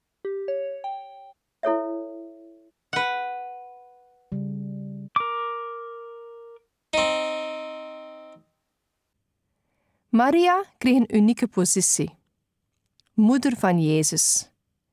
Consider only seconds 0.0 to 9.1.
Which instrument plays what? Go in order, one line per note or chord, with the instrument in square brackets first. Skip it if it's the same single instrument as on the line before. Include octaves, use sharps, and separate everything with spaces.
[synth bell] G4
C#5
G5
[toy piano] E4 A4 C#5 E5
[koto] B4 F#5
[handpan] C#3 G3
[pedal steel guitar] A#4 D6
[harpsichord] C4 D#4